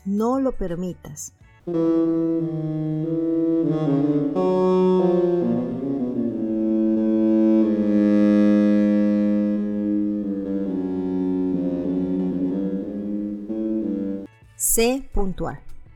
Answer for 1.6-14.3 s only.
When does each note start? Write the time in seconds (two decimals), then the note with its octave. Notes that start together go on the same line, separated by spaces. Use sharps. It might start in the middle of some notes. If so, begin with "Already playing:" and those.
1.67 F3
1.74 E3
2.07 E3
2.40 D#3
3.04 E3
3.63 D3
3.70 D#3
3.86 C#3
4.02 D3
4.35 F#3
5.01 F3
5.43 A#2
5.56 B2
5.68 C3
5.82 C#3
5.99 B2
6.14 A#2
6.31 A2
6.96 A2
7.62 G#2
9.58 G#2
10.23 G2
10.45 G2
10.66 F#2
11.54 F2
11.85 F#2
12.18 F#2
12.31 F2
12.40 F#2
12.51 G2
12.83 G#2
13.49 A2
13.81 G2